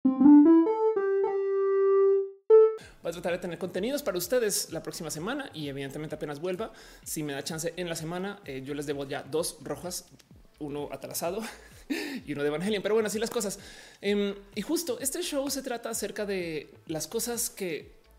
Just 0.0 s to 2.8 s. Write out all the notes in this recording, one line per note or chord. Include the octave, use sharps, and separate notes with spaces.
C4
C4
D4
E4
A4
G4
A4
G4
A4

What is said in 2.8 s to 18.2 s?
voy a tratar de tener contenidos para ustedes la próxima semana y evidentemente apenas vuelva. Si me da chance en la semana, eh, yo les debo ya dos rojas uno atrasado y uno de Evangelion. Pero bueno, así las cosas. Em, y justo este show se trata acerca de las cosas que